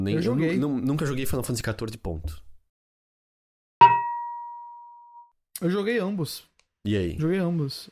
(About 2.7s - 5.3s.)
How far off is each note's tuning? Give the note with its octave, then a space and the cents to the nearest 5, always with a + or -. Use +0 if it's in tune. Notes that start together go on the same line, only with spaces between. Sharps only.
A#5 +35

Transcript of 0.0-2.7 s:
Nem, eu joguei. Eu, nunca joguei Final Fantasy XIV, ponto.